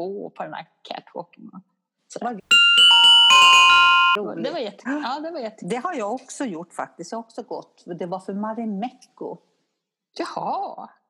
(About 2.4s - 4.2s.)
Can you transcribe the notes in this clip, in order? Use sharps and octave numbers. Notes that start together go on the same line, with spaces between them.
F6 F7
F#7
A#5
F#7
C6 D#7
F7
D#7
F6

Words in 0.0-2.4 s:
gå på den här catwalken. Vad